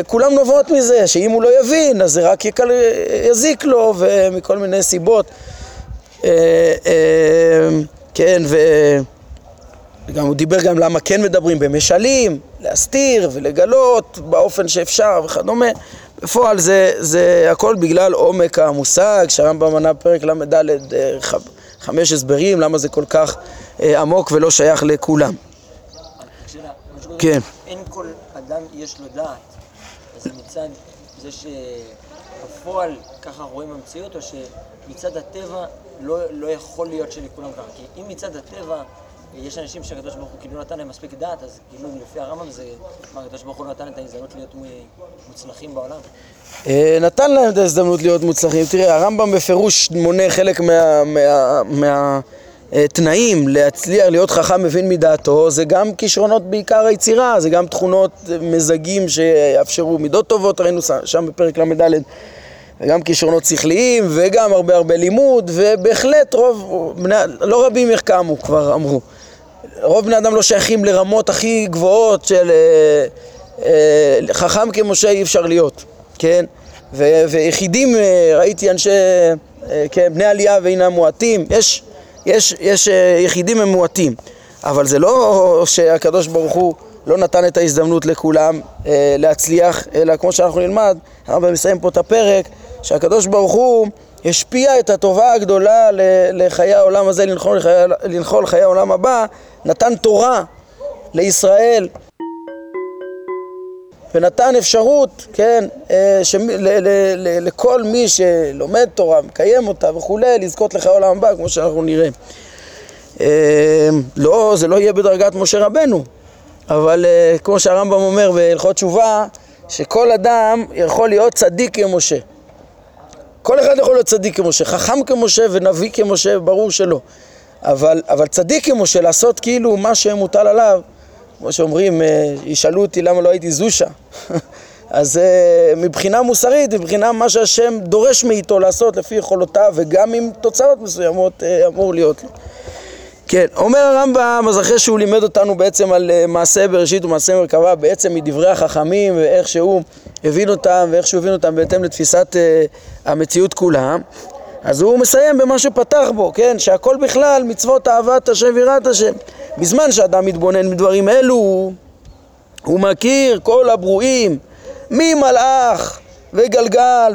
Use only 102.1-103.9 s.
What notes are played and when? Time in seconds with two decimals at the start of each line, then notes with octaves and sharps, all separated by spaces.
102.20 E4
102.48 C#5
102.74 F#4
103.01 C#5
103.28 F#4